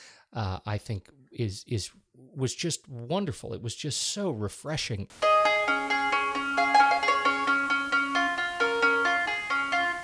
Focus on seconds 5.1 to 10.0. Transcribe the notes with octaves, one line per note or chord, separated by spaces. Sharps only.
G#4 D#5
G#4
C#4
G#4
C#4
C#4
G#4 F5
G#5
C#4
F5
G#4
C#5
C#4 C#5
C#4
C#4
C#4
F4
F4
C#4 A#4
C#4
F4
G#4
C#4
F4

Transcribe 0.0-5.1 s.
uh, I think is is was just wonderful. It was just so refreshing.